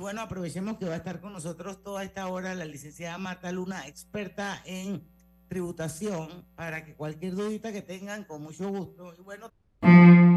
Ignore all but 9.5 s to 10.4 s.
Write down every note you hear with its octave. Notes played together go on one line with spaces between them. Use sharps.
F3